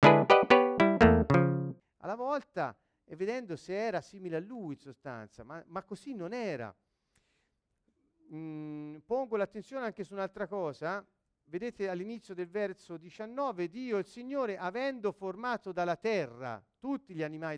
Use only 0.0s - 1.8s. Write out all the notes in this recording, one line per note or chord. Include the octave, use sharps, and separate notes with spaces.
D3 G#3 D4 E4 G#4 B4
G4 B4 D5 D#5 F#5
B3 G4 B4 C#5
G3 E4
E2 A3 A#3
C#3 F3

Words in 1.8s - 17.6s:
alla volta e vedendo se era simile a lui in sostanza, ma, ma così non era. Mm, pongo l'attenzione anche su un'altra cosa. Vedete all'inizio del verso 19, Dio il Signore, avendo formato dalla terra tutti gli animali